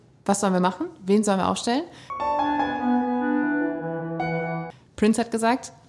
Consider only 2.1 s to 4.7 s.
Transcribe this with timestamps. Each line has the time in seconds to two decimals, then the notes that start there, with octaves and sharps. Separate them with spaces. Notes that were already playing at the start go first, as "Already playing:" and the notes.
Already playing: C#6
2.20 D4 A5
2.39 D4 G#5
2.59 B3 G#5
2.79 B3
3.00 B3
3.19 D4
3.39 E3
3.60 E3
3.80 E3
3.99 E3
4.20 E3 F#5
4.40 E3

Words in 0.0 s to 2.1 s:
was sollen wir machen? Wen sollen wir aufstellen?